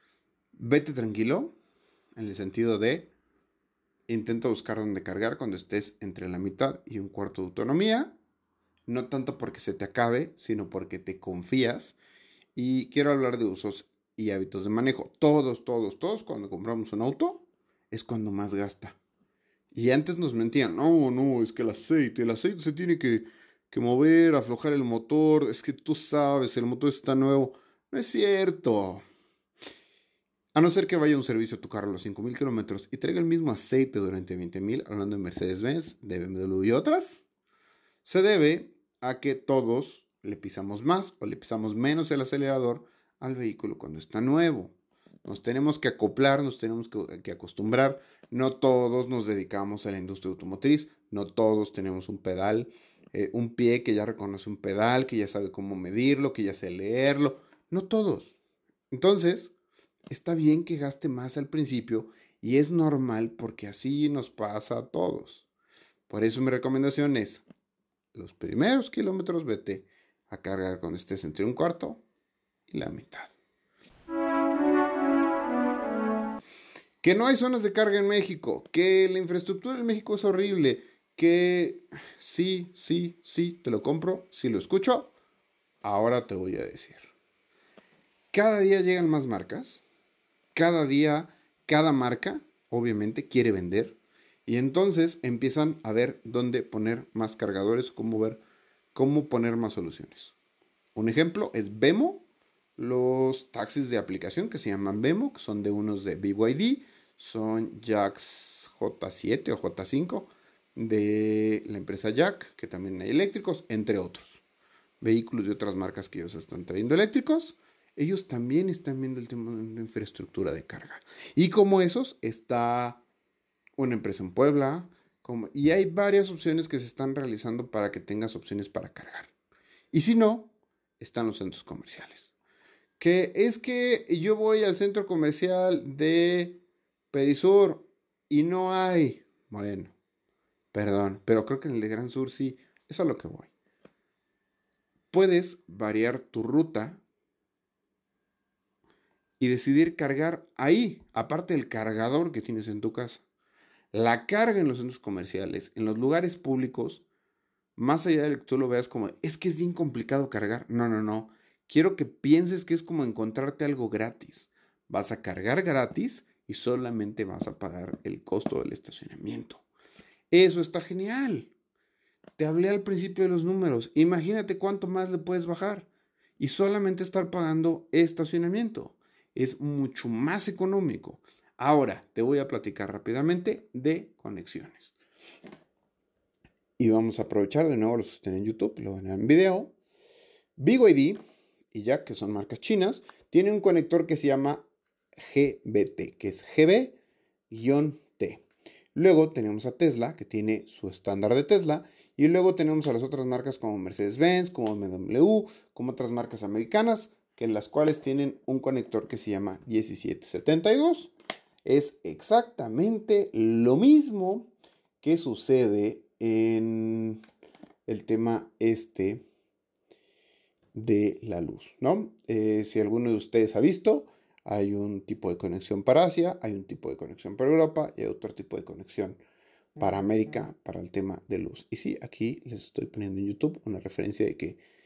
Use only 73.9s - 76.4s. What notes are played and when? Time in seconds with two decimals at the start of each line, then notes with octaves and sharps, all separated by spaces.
74.07 C#4 E4
74.50 D4 F#4
74.92 C#4 E4
75.34 B3 D4
75.77 A3 C#4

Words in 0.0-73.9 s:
vete tranquilo, en el sentido de intenta buscar dónde cargar cuando estés entre la mitad y un cuarto de autonomía, no tanto porque se te acabe, sino porque te confías. Y quiero hablar de usos y hábitos de manejo. Todos, todos, todos, cuando compramos un auto, es cuando más gasta. Y antes nos mentían, no, no, es que el aceite, el aceite se tiene que que mover, aflojar el motor, es que tú sabes, el motor está nuevo. No es cierto. A no ser que vaya un servicio a tu carro a los 5.000 kilómetros y traiga el mismo aceite durante 20.000, hablando de Mercedes-Benz, de BMW y otras, se debe a que todos le pisamos más o le pisamos menos el acelerador al vehículo cuando está nuevo. Nos tenemos que acoplar, nos tenemos que, que, acostumbrar. No todos nos dedicamos a la industria automotriz, no todos tenemos un pedal eh, un pie que ya reconoce un pedal, que ya sabe cómo medirlo, que ya sabe leerlo. No todos. Entonces, está bien que gaste más al principio y es normal porque así nos pasa a todos. Por eso mi recomendación es, los primeros kilómetros vete a cargar con estés entre un cuarto y la mitad.